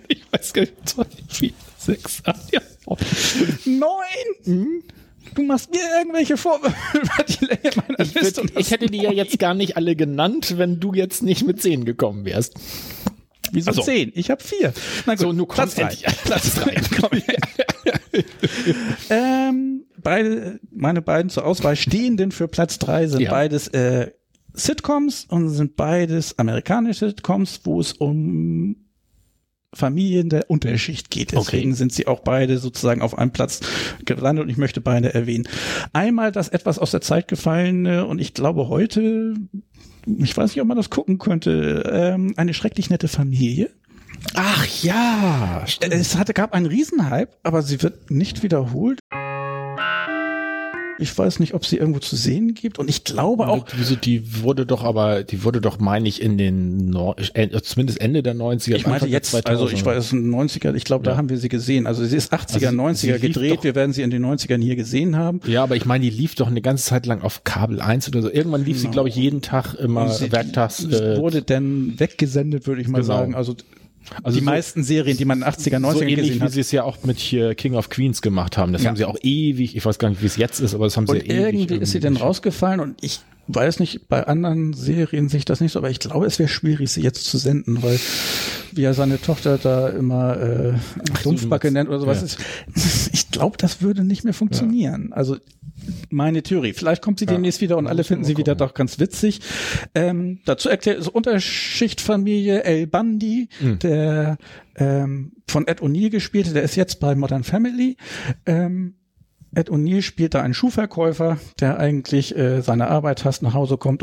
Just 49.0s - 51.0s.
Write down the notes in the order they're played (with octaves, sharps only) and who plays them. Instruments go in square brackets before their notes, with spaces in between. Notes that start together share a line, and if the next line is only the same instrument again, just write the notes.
[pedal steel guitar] C#3 G#4 [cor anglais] C#5
[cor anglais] F3 [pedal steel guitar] D#5 F#6 [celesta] E6 F7
[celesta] D#4 [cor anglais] G4 [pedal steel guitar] E5
[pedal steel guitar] F4 [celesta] F#6 A#6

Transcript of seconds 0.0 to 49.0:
Ich weiß gar nicht. Zwei, vier, sechs, acht, ja. Neun! Mhm. Du machst mir irgendwelche Vorwürfe über die Länge meiner ich Liste. Würd, ich hätte die ja jetzt gar nicht alle genannt, wenn du jetzt nicht mit zehn gekommen wärst. Wieso also, zehn? Ich habe vier. Na gut, so, nur Platz drei. Platz drei. ähm, beide, meine beiden zur Auswahl stehenden für Platz drei sind ja. beides äh, Sitcoms und sind beides amerikanische Sitcoms, wo es um Familien der Unterschicht geht. Deswegen okay. sind sie auch beide sozusagen auf einem Platz gelandet und ich möchte beide erwähnen. Einmal das etwas aus der Zeit gefallene und ich glaube heute, ich weiß nicht, ob man das gucken könnte, ähm, eine schrecklich nette Familie Ach ja, stimmt. es hatte gab einen Riesenhype, aber sie wird nicht wiederholt.